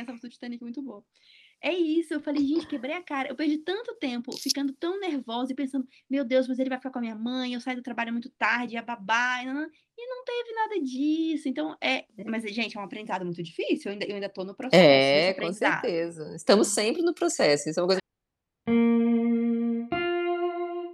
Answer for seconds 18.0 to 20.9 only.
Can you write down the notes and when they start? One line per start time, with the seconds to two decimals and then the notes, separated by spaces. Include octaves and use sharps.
18.67 A#3
19.92 F4